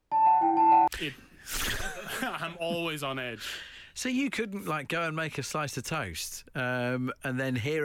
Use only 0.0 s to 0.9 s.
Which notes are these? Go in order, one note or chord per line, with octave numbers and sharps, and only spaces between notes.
D5 A5
F#5
E4 G5
A5
D5 F#5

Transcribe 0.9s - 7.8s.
It, I'm always on edge. So you couldn't like go and make a slice of toast, um, and then hear